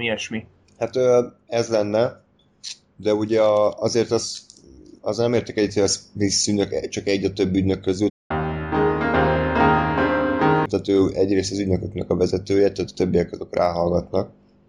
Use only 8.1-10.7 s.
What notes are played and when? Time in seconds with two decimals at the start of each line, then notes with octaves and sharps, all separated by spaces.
8.30 D#2
8.72 D#3 G#3
9.01 A#3
9.14 D#2 C4
9.55 D#3 G#3 A#3
9.97 G2 C4
10.39 D#3 G#3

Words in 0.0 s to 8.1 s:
ilyesmi. Hát ez lenne, de ugye azért az, az nem értek egyet, hogy a Smith ügynök csak egy a több ügynök közül,